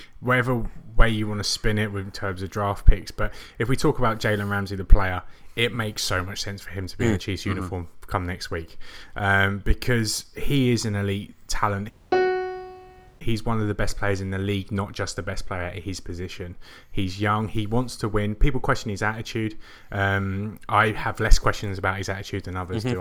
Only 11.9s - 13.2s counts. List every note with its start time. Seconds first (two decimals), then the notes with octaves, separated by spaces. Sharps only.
12.12 F#4